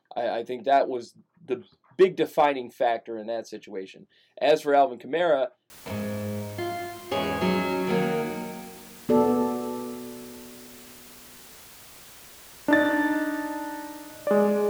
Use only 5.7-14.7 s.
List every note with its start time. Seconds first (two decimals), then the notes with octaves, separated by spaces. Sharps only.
5.86 E2 G#2
6.58 F4
7.11 E2 G#2 C#4 G#4 C#5
7.41 F#3 C#4 D#4
7.87 D#3 F#3 A#3
9.09 B3 F#4 A4 D5
12.68 D4 D#4 A6
14.27 G#3 D5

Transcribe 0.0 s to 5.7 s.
I, I think that was the big defining factor in that situation. As for Alvin Kamara,